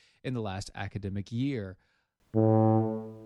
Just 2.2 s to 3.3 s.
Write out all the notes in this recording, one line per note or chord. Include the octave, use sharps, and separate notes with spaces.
A2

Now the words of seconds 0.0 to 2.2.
in the last academic year,